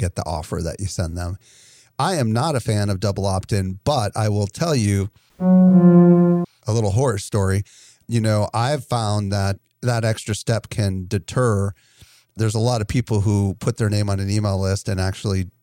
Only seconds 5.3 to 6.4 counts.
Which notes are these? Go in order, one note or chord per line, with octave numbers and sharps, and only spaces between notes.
F#3
F3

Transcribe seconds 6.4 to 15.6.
a little horror story. You know, I've found that that extra step can deter there's a lot of people who put their name on an email list and actually